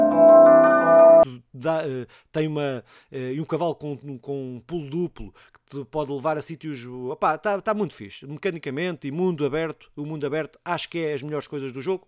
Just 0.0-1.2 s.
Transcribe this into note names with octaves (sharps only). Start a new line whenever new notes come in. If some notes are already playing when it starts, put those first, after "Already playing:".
Already playing: G2 C3 A3
E3
C4
D4
D4
E3
D4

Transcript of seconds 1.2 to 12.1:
dá, uh, tem uma. e um cavalo com, com um pulo duplo que te pode levar a sítios. Está tá muito fixe. Mecanicamente e mundo aberto, o mundo aberto, acho que é as melhores coisas do jogo.